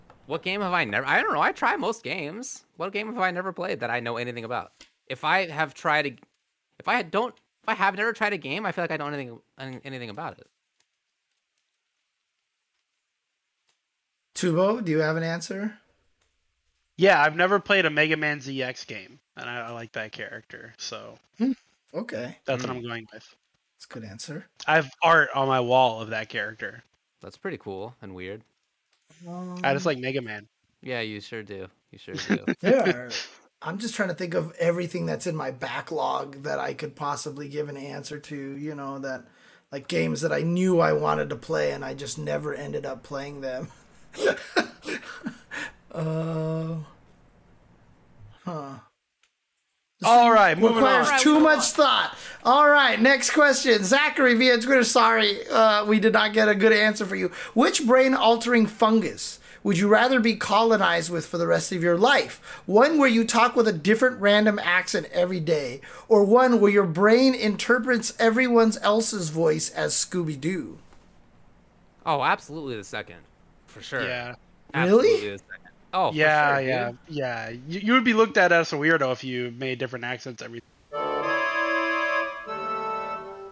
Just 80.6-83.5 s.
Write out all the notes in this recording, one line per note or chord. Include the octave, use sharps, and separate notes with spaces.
D2 D3 D#3 A4 D5
E4 C#5 D5 C6 D6 D#6
D#2 G3 A3 A4 E6
G3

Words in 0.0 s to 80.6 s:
What game have I never? I don't know. I try most games. What game have I never played that I know anything about? If I have tried a, if I don't, if I have never tried a game, I feel like I don't know anything anything about it. Tubo, do you have an answer? Yeah, I've never played a Mega Man ZX game, and I, I like that character, so hmm, Okay, that's what hmm. I'm going with. that's a good answer. I have art on my wall of that character. That's pretty cool and weird. Um, I just like Mega Man. Yeah, you sure do. You sure do. There. I'm just trying to think of everything that's in my backlog that I could possibly give an answer to. You know that, like games that I knew I wanted to play and I just never ended up playing them. uh, huh. All right, moving requires on. too much thought. All right, next question. Zachary via Twitter. Sorry, uh, we did not get a good answer for you. Which brain altering fungus would you rather be colonized with for the rest of your life? One where you talk with a different random accent every day, or one where your brain interprets everyone else's voice as Scooby Doo? Oh, absolutely the second, for sure. Yeah. Absolutely Really? The second. Oh, for yeah, sure, dude. yeah, yeah. You, you would be looked at as a weirdo if you made different accents every